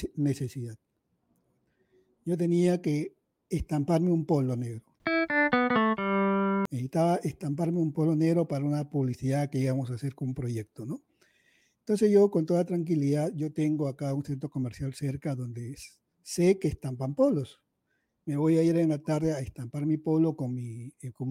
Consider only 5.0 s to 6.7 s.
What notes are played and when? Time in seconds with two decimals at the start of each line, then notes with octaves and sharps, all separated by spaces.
5.07 E4
5.30 D4
5.53 B3
5.70 B3
5.76 A3
5.98 G3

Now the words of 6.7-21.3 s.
Necesitaba estamparme un polo negro para una publicidad que íbamos a hacer con un proyecto, ¿no? Entonces yo con toda tranquilidad, yo tengo acá un centro comercial cerca donde sé que estampan polos me voy a ir en la tarde a estampar mi polo con mi, eh, con